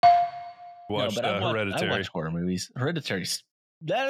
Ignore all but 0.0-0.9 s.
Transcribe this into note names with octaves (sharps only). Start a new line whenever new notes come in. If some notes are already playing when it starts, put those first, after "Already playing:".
F5